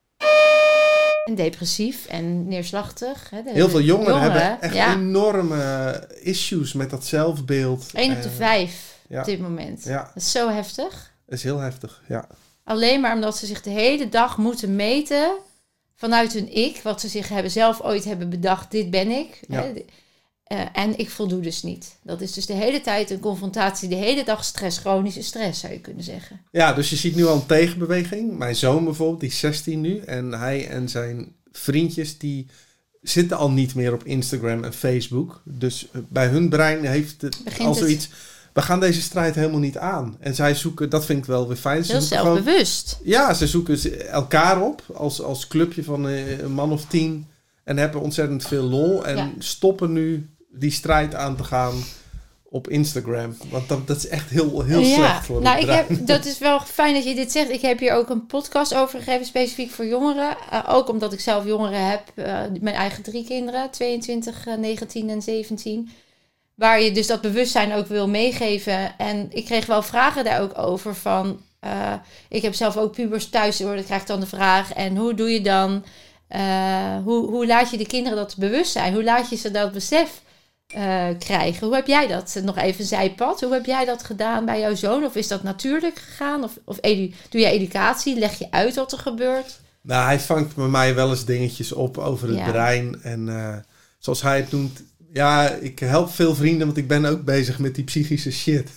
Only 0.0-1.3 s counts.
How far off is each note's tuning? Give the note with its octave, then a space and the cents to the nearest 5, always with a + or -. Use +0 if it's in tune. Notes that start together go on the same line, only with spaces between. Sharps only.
D#5 -30